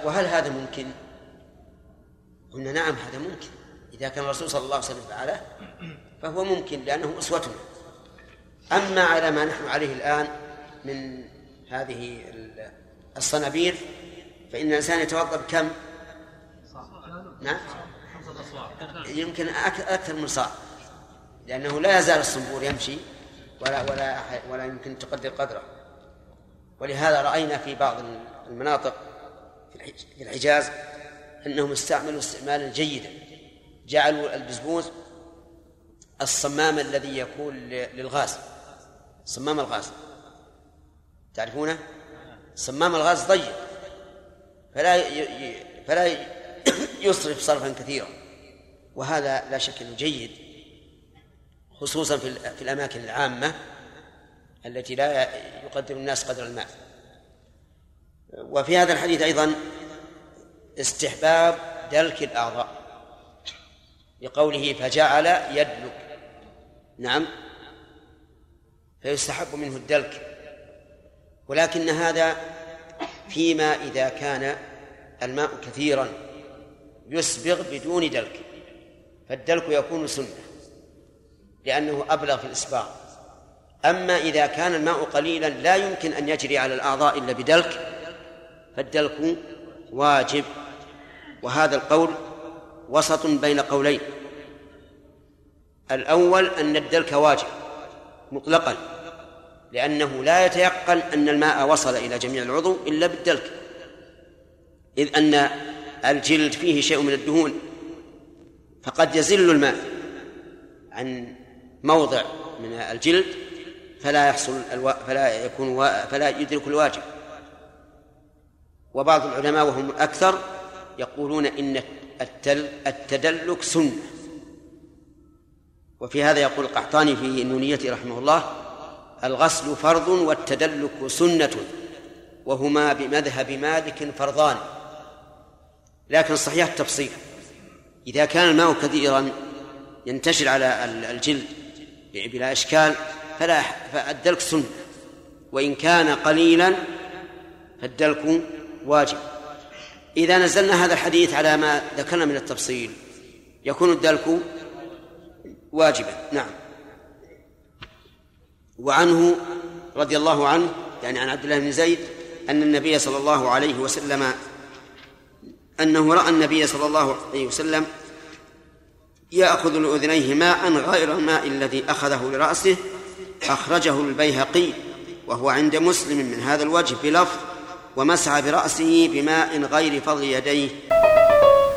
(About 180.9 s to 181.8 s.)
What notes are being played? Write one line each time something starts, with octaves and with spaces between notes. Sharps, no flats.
E5
D#5
E5
D5
C#5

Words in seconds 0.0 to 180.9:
وهل هذا ممكن؟ قلنا نعم هذا ممكن. إذا كان الرسول صلى الله عليه وسلم فعله فهو ممكن لأنه أسوتنا أما على ما نحن عليه الآن من هذه الصنابير فإن الإنسان يتوضأ بكم؟ نعم. يمكن أكثر من صاع لأنه لا يزال الصنبور يمشي. ولا ولا ولا يمكن تقدر قدره. ولهذا رأينا في بعض المناطق في الحجاز أنهم استعملوا استعمالا جيدا. جعلوا البزبوز الصمام الذي يكون للغاز. صمام الغاز. تعرفونه؟ صمام الغاز ضيق فلا فلا يصرف صرفا كثيرا. وهذا لا شك إنه جيد. خصوصا في في الأماكن العامة التي لا يقدر الناس قدر الماء وفي هذا الحديث أيضا استحباب دلك الأعضاء لقوله فجعل يدلك. نعم. فيستحب منه الدلك. ولكن هذا فيما إذا كان الماء كثيرا يسبغ بدون دلك. فالدلك يكون سنة. لأنه أبلغ في الإسباغ أما إذا كان الماء قليلا لا يمكن أن يجري على الأعضاء إلا بدلك فالدلك واجب. وهذا القول وسط بين قولين. الأول أن الدلك واجب مطلقا لأنه لا يتيقن أن الماء وصل إلى جميع العضو إلا بالدلك. إذ أن الجلد فيه شيء من الدهون فقد يزل الماء عن موضع من الجلد فلا يحصل ألو... فلا يكون و... فلا يدرك الواجب. وبعض العلماء وهم الأكثر يقولون إن التل... التدلك سنة. وفي هذا يقول القحطاني في نونيته رحمه الله الغسل فرض والتدلك سنة وهما بمذهب مالك فرضان. لكن صحيح التفصيل. إذا كان الماء كثيرا ينتشر على الجلد بلا إشكال فلا فالدلك سنة وإن كان قليلا فالدلك واجب. إذا نزلنا هذا الحديث على ما ذكرنا من التفصيل يكون الدلك واجبا. نعم. وعنه رضي الله عنه يعني عن عبد الله بن زيد أن النبي صلى الله عليه وسلم أنه رأى النبي صلى الله عليه وسلم يأخذ لأذنيه ماء غير الماء الذي أخذه لرأسه أخرجه البيهقي وهو عند مسلم من هذا الوجه بلفظ ومسح برأسه بماء غير فضل يديه